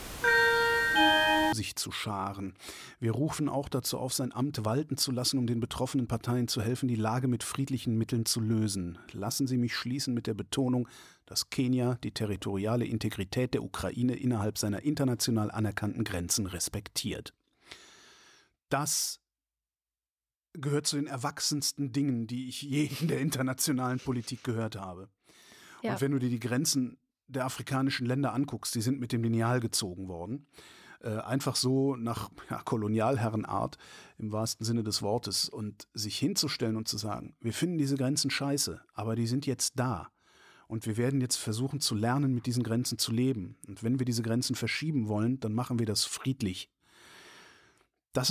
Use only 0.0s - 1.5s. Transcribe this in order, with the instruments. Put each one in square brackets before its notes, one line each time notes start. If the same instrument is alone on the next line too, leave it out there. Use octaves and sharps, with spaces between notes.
[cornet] A#4 [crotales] G6 A#6
[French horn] D#4 [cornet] G#5 [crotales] G7